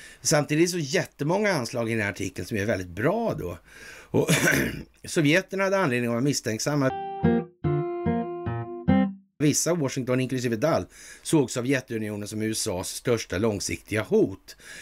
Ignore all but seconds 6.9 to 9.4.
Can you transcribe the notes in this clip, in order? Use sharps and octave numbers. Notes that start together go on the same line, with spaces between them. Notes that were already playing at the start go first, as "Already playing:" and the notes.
Already playing: G4
F3 A#3
D3 F4
F3 A#3
A#2
G3 C4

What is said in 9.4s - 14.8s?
Vissa, Washington inklusive Dall, såg Sovjetunionen som USAs största långsiktiga hot